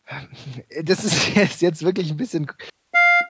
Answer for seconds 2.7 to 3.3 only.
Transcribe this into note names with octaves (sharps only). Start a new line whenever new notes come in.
F5